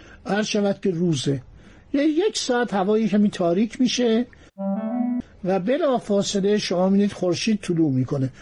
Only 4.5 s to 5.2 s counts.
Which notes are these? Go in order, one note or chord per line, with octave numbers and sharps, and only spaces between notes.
G3
A3
B3